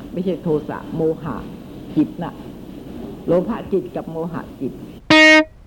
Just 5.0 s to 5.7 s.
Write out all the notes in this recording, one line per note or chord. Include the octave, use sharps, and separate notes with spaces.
D#4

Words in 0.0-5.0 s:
ไม่ใช่โทสะโมหะจิตนะโลภะจิตกับโมหะจิต